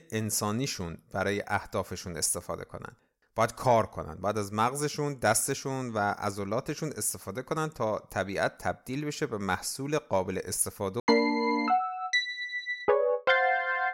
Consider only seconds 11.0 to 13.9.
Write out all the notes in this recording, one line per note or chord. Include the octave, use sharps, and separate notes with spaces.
A#3 D4 A5 B5 C7
F#5 E6
B6
G#4 B4 C#5 D5
C5 F5 F#5 G6 A6 C7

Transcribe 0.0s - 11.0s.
انسانیشون برای اهدافشون استفاده کنن. باید کار کنن باید از مغزشون دستشون و عضلاتشون استفاده کنن تا طبیعت تبدیل بشه به محصول قابل استفاده